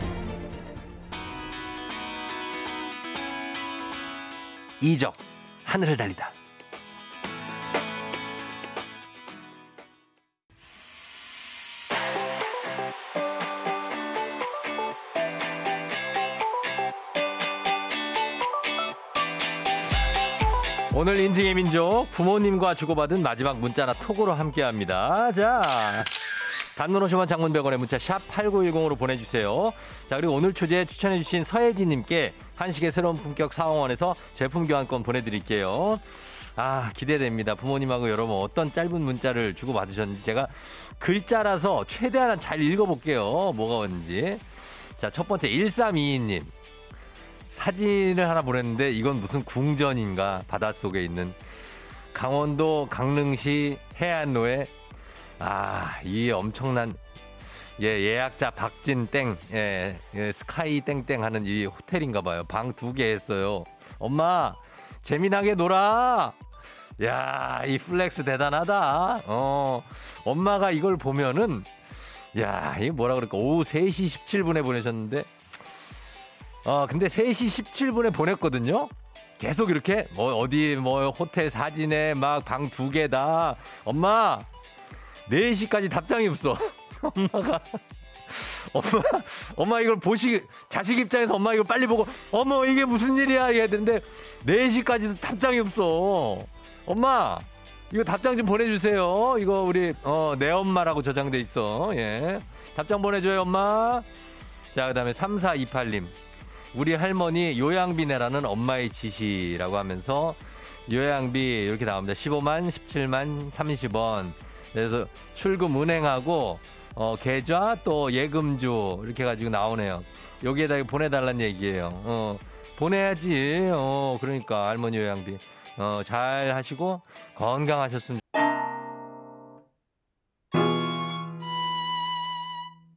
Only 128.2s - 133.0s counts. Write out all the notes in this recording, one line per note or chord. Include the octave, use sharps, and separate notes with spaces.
C3 A#3 D4 D#5 A5
B2 E3 F4 G#4 C#6
B5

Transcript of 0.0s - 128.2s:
이적 하늘을 달리다. 오늘 인증의 민족 부모님과 주고받은 마지막 문자나 톡으로 함께합니다. 자. 단문 50원 장문 100원의 문자 샵 8910으로 보내주세요. 자 그리고 오늘 주제 추천해주신 서혜진님께 한식의 새로운 품격 사원에서 제품 교환권 보내드릴게요. 아 기대됩니다. 부모님하고 여러분 어떤 짧은 문자를 주고받으셨는지 제가 글자라서 최대한 잘 읽어볼게요. 뭐가 왔는지. 자첫 번째 1322님. 사진을 하나 보냈는데 이건 무슨 궁전인가 바닷속에 있는 강원도 강릉시 해안로에 아, 이 엄청난 예, 예약자 박진 땡, 예, 예, 스카이 땡땡 하는 이 호텔인가 봐요. 방두개 했어요. 엄마, 재미나게 놀아! 야, 이 플렉스 대단하다. 어, 엄마가 이걸 보면은, 야, 이게 뭐라 그럴까. 오후 3시 17분에 보내셨는데, 어, 근데 3시 17분에 보냈거든요? 계속 이렇게, 뭐, 어디, 뭐, 호텔 사진에 막방두 개다. 엄마, 4시까지 답장이 없어. 엄마가. 엄마, 엄마 이걸 보시, 자식 입장에서 엄마 이걸 빨리 보고, 어머, 이게 무슨 일이야? 이랬는데, 4시까지도 답장이 없어. 엄마, 이거 답장 좀 보내주세요. 이거 우리, 어, 내 엄마라고 저장돼 있어. 예. 답장 보내줘요, 엄마. 자, 그 다음에 3428님. 우리 할머니 요양비 내라는 엄마의 지시라고 하면서 요양비 이렇게 나옵니다. 15만, 17만, 30원. 그래서 출금 은행하고 어, 계좌 또 예금주 이렇게 가지고 나오네요. 여기에다 보내달란 얘기예요. 어, 보내야지. 어, 그러니까 할머니 요양비. 어, 잘 하시고 건강하셨으면